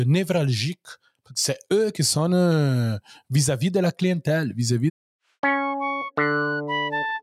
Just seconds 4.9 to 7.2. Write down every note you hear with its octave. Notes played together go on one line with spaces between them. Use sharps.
C#4 C#6
C#6
D3 F#6
B5
A5